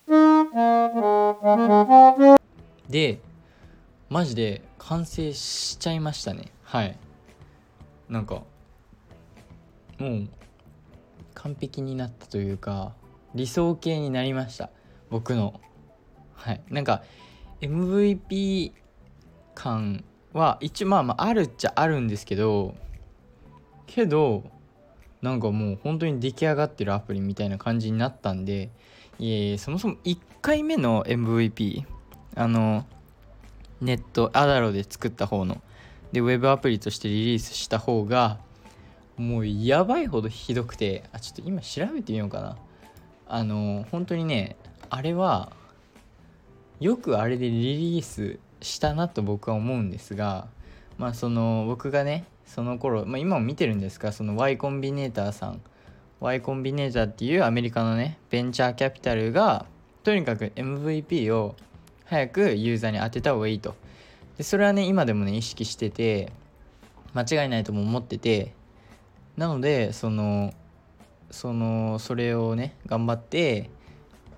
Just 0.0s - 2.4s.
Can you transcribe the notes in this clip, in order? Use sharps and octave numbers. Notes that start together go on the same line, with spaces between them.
D#4
A#3
A#3
G#3
G#3
A#3
G#3
C4
C#4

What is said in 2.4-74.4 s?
でマジで完成しちゃいましたね。はい。なんかもう完璧になったというか理想形になりました。僕の。はい。なんか MVP 感は一応まあまああるっちゃあるんですけどけどなんかもう本当に出来上がってるアプリみたいな感じになったんで いえそもそも1回目の MVP あのネットアダロで作った方のでウェブアプリとしてリリースした方がもうやばいほどひどくてあちょっと今調べてみようかな。あの本当にねあれはよくあれでリリースしたなと僕は思うんですが まあその僕がねその頃、まあ、今も見てるんですがその Y コンビネーターさん。Y コンビネーターっていうアメリカのねベンチャーキャピタルが とにかく MVP を 早くユーザーに当てた方がいいと。でそれはね今でもね意識してて間違いないとも思っててなのでそのそのそれをね頑張って